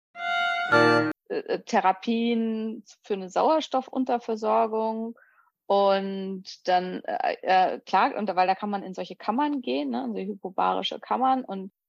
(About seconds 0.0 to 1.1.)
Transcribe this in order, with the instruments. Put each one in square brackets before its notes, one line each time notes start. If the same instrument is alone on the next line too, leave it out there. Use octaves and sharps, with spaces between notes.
[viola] F5 F#5
[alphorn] A#2 [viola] D#3 [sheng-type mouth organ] D5 A5 [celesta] F6